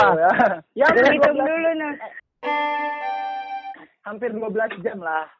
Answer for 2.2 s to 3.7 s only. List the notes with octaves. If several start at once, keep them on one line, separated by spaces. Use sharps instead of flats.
D4
G5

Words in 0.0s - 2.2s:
Aduh, ya. Ya, hitung 12 dulu nah.